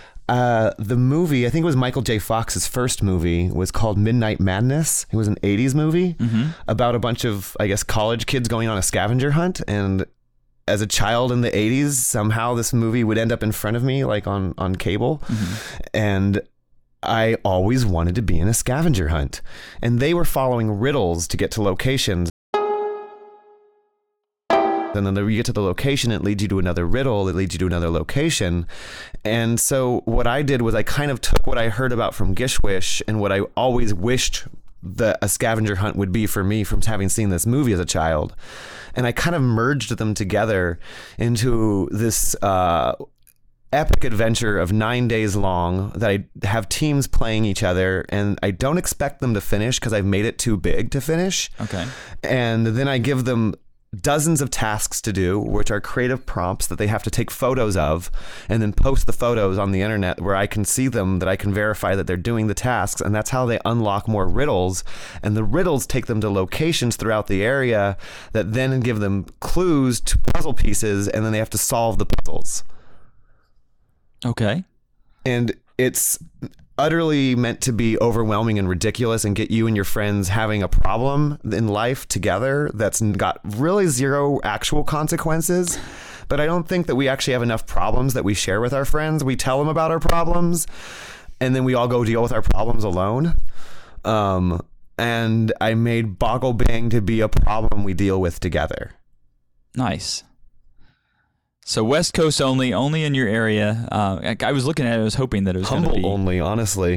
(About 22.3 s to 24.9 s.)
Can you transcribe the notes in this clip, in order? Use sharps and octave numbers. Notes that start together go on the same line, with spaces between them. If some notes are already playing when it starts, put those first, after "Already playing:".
G#4
E4 G4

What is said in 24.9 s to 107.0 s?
And then you get to the location, it leads you to another riddle, it leads you to another location. And so what I did was I kind of took what I heard about from GISHWHES and what I always wished that a scavenger hunt would be for me from having seen this movie as a child. And I kind of merged them together into this uh, epic adventure of nine days long that I have teams playing each other, and I don't expect them to finish because I've made it too big to finish. Okay. And then I give them dozens of tasks to do, which are creative prompts that they have to take photos of and then post the photos on the internet where I can see them, that I can verify that they're doing the tasks. And that's how they unlock more riddles. And the riddles take them to locations throughout the area that then give them clues to puzzle pieces, and then they have to solve the puzzles Okay. and it's utterly meant to be overwhelming and ridiculous and get you and your friends having a problem in life together that's got really zero actual consequences but i don't think that we actually have enough problems that we share with our friends we tell them about our problems and then we all go deal with our problems alone um, and i made boggle bang to be a problem we deal with together Nice. So West Coast only, only in your area. Uh, I, was looking at it. I was hoping that it was Humboldt only, honestly.